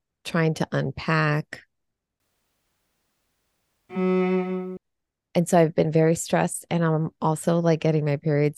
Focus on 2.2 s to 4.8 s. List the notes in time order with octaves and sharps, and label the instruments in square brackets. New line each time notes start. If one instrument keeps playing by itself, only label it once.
[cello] F#3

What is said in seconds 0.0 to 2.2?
trying to unpack